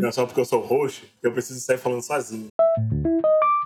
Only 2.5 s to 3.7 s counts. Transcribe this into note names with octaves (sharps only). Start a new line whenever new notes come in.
E5
A2
D2
E4
D#5
D6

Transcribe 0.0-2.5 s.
Não é só porque eu sou host que eu preciso sair falando sozinho.